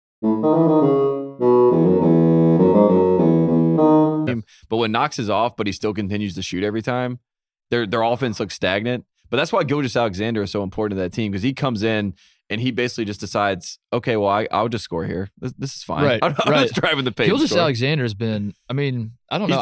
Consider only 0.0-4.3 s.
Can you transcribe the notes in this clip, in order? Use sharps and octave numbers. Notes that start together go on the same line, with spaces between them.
A2
D#3
E3
D#3
C#3
B2
E2
F#2
E2
F#2
G#2
F#2
E2
E2
D#3
D#3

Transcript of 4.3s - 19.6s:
team. But when Knox is off, but he still continues to shoot every time, their their offense looks stagnant. But that's why Gilgeous Alexander is so important to that team because he comes in and he basically just decides, okay, well, I, I'll just score here. This, this is fine. Right, I'm, I'm right. just driving the pace. Gilgeous score. Alexander has been, I mean, I don't He's know.